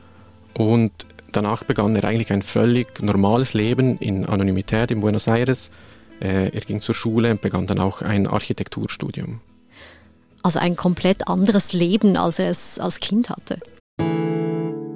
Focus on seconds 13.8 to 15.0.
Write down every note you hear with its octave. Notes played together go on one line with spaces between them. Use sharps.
D3 E3 A3 E4 G#4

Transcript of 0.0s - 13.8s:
Und danach begann er eigentlich ein völlig normales Leben in Anonymität in Buenos Aires. Äh, er ging zur Schule und begann dann auch ein Architekturstudium. Also ein komplett anderes Leben, als er es als Kind hatte.